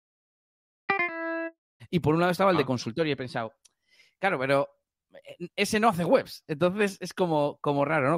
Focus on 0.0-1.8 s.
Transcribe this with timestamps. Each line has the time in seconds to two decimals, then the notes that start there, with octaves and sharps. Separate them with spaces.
0.90 G4
0.99 F4
1.08 E4